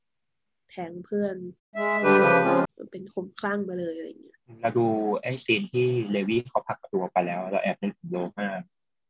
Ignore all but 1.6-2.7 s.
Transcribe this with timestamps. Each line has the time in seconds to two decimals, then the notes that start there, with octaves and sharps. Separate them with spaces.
1.76 G#3 E5
2.04 D3 G3 D4 G4 B4
2.18 C#3 F3 G4 B4
2.43 F3 G#3 C4 C#4 F4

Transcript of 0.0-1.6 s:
แทงเพื่อน